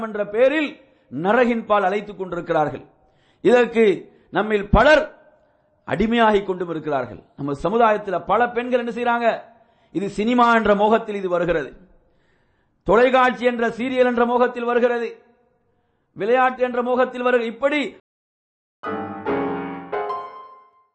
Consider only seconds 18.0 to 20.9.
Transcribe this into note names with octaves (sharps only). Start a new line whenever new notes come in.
G#1 G2 A3 E5 D#6 F#6
C2 F2 C#4 G#4 A#4 A5
G#4 A4 C5 D#5 F5 F#5
C6